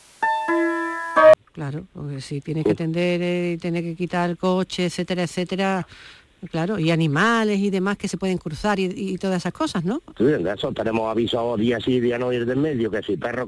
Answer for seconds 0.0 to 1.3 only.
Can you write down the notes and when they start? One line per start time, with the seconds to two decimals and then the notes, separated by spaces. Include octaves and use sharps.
0.22 A5
0.48 E4
1.16 D#4 C#5 D#5 C6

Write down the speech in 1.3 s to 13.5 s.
Claro, porque si tienes que atender eh, y tener que quitar el coche, etcétera, etcétera, claro, y animales y demás que se pueden cruzar y, y todas esas cosas, ¿no? Sí, de eso tenemos avisos día sí, día no ir del medio, que si perro,